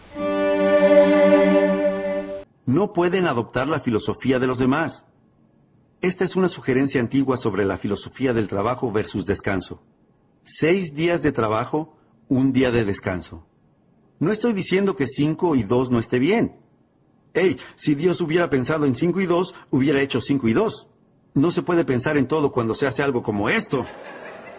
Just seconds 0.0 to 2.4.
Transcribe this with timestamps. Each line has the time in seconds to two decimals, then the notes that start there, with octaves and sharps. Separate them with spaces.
0.14 G3 D4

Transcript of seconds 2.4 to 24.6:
No pueden adoptar la filosofía de los demás. Esta es una sugerencia antigua sobre la filosofía del trabajo versus descanso. Seis días de trabajo, un día de descanso. No estoy diciendo que cinco y dos no esté bien. Hey, si Dios hubiera pensado en cinco y dos, hubiera hecho cinco y dos. No se puede pensar en todo cuando se hace algo como esto.